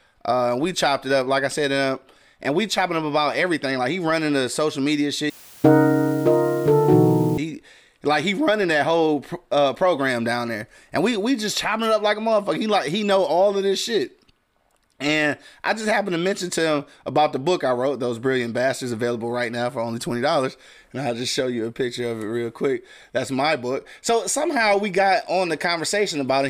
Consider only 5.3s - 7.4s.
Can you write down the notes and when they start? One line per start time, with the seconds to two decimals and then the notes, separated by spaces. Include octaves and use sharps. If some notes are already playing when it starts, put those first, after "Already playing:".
5.64 C#3 D#4 A#4 D#5 F#5
6.26 F4 A#4 D#5
6.66 D3 A4
6.88 B2 E3 D#4 F#4